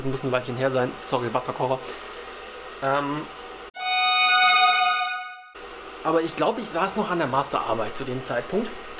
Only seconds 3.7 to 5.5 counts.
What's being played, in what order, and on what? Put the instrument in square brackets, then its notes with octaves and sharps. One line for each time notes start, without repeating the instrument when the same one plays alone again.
[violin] F#5 D#6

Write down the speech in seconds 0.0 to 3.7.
Es muss ein Weilchen her sein. Sorry, Wasserkocher. Ähm,